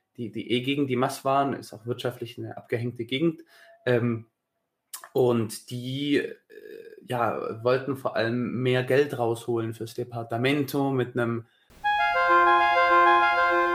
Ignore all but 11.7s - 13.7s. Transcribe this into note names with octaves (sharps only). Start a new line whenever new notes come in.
G#5
F5
C5
F4
G#5
F5
C5
F4
G#5
F5
C5
F4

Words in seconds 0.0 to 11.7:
die, die eh gegen die Mass waren, ist auch wirtschaftlich eine abgehängte Gegend. Ähm, und die äh, ja, wollten vor allem mehr Geld rausholen fürs Departamento mit einem,